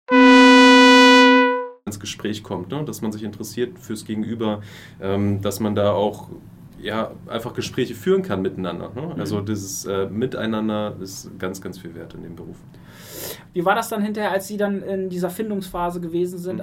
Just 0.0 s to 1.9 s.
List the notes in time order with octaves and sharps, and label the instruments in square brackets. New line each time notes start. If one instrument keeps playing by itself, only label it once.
[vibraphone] C4 [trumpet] B4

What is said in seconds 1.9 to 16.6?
ins Gespräch kommt, ne? dass man sich interessiert fürs Gegenüber, ähm, dass man da auch ja, einfach Gespräche führen kann miteinander. Ne? Also mhm. dieses äh, Miteinander ist ganz, ganz viel wert in dem Beruf. Wie war das dann hinterher, als Sie dann in dieser Findungsphase gewesen sind, mhm.